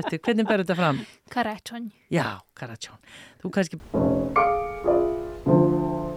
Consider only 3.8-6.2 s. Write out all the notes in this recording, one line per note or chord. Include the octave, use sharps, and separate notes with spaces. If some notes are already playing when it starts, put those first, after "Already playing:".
F1 C#4
G#4 A4 F5 D6 C#7
F4 G#4 B4 D5 E5
D2 D3 F3